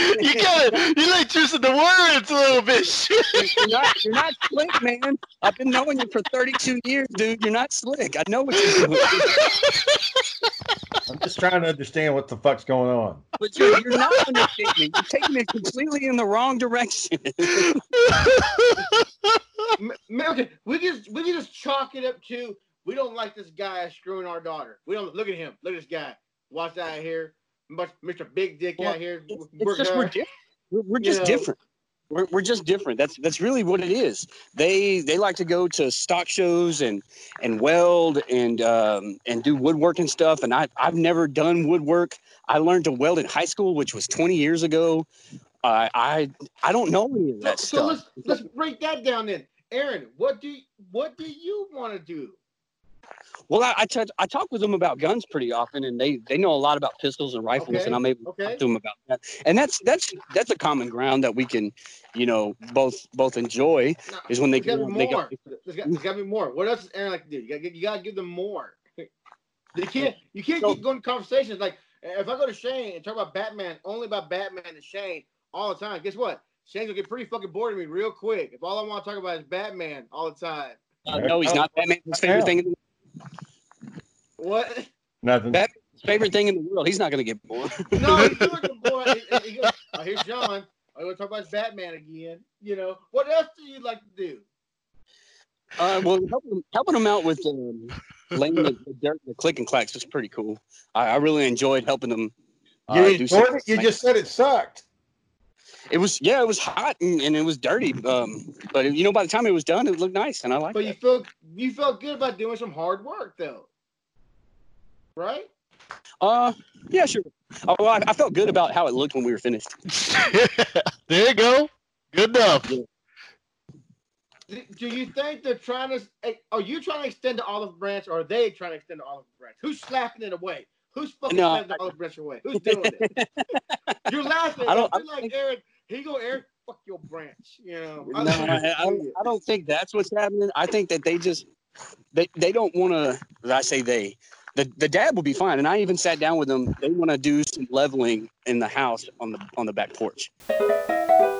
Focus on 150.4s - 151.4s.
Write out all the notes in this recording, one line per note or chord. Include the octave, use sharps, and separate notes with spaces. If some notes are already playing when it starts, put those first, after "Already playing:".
C#5 D#5
G#4 B4
D5 E5
E4 D#5 F5
E5 F#5
G4 B4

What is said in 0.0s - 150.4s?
You got it. you like twisting the words a little bit. Shane. you're not you're not slick, man. I've been knowing you for 32 years, dude. You're not slick. I know what you're doing, I'm just trying to understand what the fuck's going on. but you're, you're not understanding. You're taking it completely in the wrong direction. M- m- okay, we just we can just chalk it up to we don't like this guy screwing our daughter. We don't look at him. Look at this guy. Watch out here, much Mr. Big Dick Well, out here. it's, it's just we're different. We're, we're just know. different. We're, we're just different. That's that's really what it is. They they like to go to stock shows and and weld and um, and do woodworking stuff. And I I've never done woodwork. I learned to weld in high school, which was 20 years ago. I I I don't know any of So, that so stuff. let's let's break that down then. Aaron, what do you, what do you want to do? Well, I I, touch, I talk with them about guns pretty often, and they they know a lot about pistols and rifles, Okay, and I'm able to talk to them about that. And that's that's that's a common ground that we can, you know, both both enjoy No, is when they there's gotta go. be They more. go There's got, there's got to be more. What else does Aaron like to do? You got you got to give them more. You can't you can't So- keep going to conversations like if I go to Shane and talk about Batman only about Batman and Shane all the time. Guess what? Shane's gonna get pretty fucking bored of me real quick. If all I want to talk about is Batman all the time. uh, no, he's not. Batman's his favorite thing. In the- What? Nothing. Bat- His favorite thing in the world. He's not going to get bored. No, he's doing the boy. He, he goes, oh, here's John. I'm going to talk about his Batman again. You know, what else do you like to do? Uh, well, helping him, helping him out with um, laying the, the dirt, the click and clacks was pretty cool. I, I really enjoyed helping them. You uh, do enjoyed it? You just said it sucked. It was yeah, it was hot and, and it was dirty. Um, but you know, by the time it was done, it looked nice, and I liked it. But it. you felt you felt good about doing some hard work though, right? Uh, yeah, sure. Oh, well, I, I felt good about how it looked when we were finished. there you go. Good enough. Do, do you think they're trying to? eh, Are you trying to extend the olive branch, or are they trying to extend the olive branch? Who's slapping it away? Who's fucking No, slapping the olive branch away? Who's doing it? You're laughing. I I don't- don't. You're like Aaron. He go air Fuck your branch. You know. No, I, I, don't, I don't think that's what's happening. I think that they just they they don't want to. I say they. The, the dad will be fine, and I even sat down with them. They want to do some leveling in the house on the on the back porch,